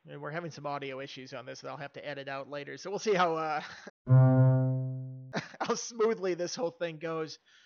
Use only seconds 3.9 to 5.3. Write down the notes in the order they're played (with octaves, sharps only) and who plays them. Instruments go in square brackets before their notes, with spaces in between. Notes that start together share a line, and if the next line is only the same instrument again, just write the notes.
[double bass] C3